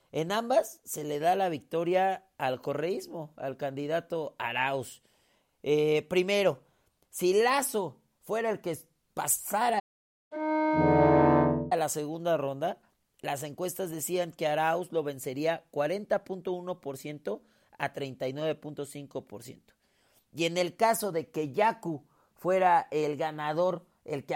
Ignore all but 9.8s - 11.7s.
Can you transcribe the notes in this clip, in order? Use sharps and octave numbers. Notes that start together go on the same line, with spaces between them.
D#4
E2 D3